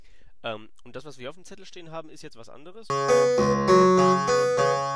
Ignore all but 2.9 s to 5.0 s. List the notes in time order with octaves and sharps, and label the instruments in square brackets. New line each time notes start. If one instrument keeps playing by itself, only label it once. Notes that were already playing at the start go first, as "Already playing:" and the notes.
Already playing: [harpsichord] C#3
B3
C#2
F#3
C#3
B3
C#3